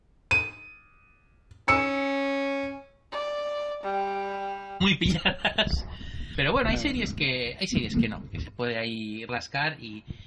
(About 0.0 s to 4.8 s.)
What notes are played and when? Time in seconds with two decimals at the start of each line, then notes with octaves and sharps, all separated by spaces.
0.31 D#7
1.68 C#4 E6 C#7
3.12 D5
3.83 G3